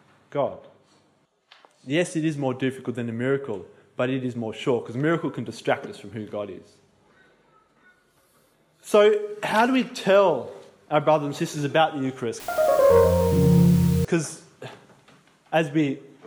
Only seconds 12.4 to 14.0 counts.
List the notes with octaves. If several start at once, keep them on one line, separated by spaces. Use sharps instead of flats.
F5
D#5
C#5
C5
F2 A#4
C#3 F3
F2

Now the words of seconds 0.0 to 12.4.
God. Yes, it is more difficult than a miracle, but it is more sure because miracle can distract us from who God is. So, how do we tell our brothers and sisters about the Eucharist?